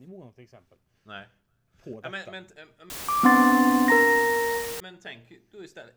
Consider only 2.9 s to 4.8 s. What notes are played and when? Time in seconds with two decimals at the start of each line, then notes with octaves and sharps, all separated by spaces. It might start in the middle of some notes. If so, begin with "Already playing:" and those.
3.09 D6
3.23 B3 C4 D4 F#5 C6 A6
3.88 A#4 A#5 A#6